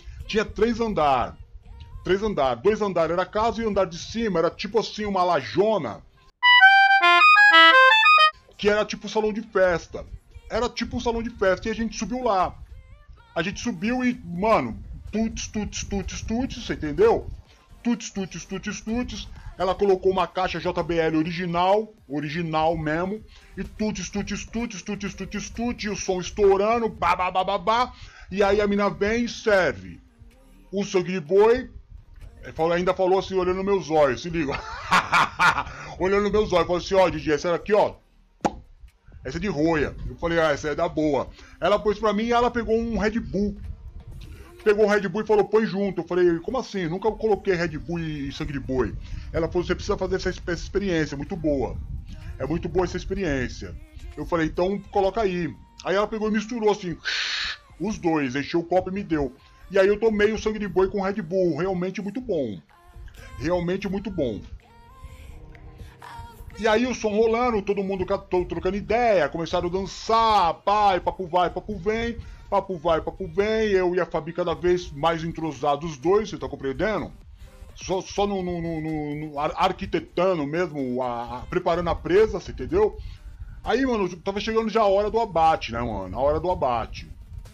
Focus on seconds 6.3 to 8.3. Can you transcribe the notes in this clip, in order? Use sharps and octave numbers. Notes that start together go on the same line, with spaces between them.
B5
G5
G5
F4
D#6
G#5
E4
C5
A5
D#6
D#5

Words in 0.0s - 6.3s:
Tinha três andar. Três andar. Dois andares era casa e o andar de cima era tipo assim, uma lajona,